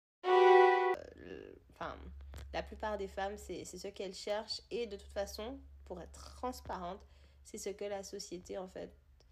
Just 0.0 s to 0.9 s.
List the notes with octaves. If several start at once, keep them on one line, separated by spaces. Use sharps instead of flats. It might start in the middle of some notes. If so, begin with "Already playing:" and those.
F#4 G4 B4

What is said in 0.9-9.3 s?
enfin, la plupart des femmes c'est ce qu'elles cherchent et de toute façon, pour être transparente c'est ce que la société, en fait,